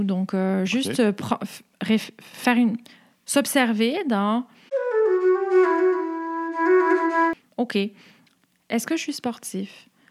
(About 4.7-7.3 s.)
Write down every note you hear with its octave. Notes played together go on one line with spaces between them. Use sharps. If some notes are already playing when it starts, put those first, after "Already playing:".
C#5
B4
A4
F#4
F#4
G4
F#4
E4
F#4
E4
E4
F#4
E4
F#4
E4
E4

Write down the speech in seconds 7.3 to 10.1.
OK, est-ce que je suis sportif?